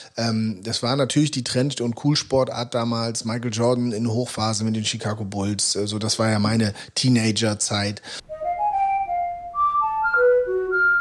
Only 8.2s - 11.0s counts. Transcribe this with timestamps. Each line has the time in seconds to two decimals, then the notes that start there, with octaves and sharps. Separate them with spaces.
8.30 D#5
8.44 F5
8.58 G#5
8.72 G5
9.07 F5
9.55 D6
9.81 A5
10.03 F6
10.16 B4
10.47 F#4
10.71 F6